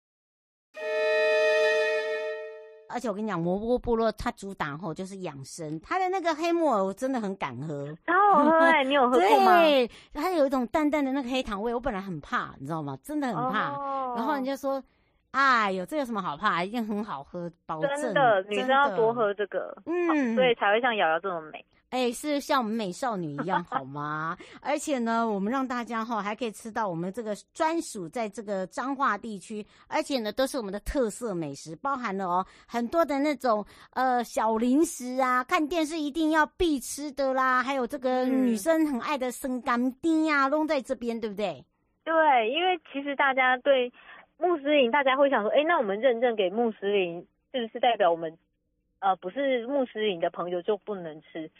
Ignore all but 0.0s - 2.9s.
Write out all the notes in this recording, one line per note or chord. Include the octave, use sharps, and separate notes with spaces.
A4 D#5